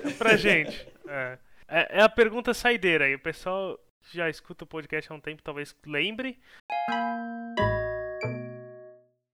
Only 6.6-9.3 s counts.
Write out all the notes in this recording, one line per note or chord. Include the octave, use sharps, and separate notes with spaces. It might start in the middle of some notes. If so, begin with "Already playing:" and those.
F5 G#5
A#3 F5 G#5 B5 G6
A1 G#3 F#4 D#5 B5 G#6
B2 A3 D7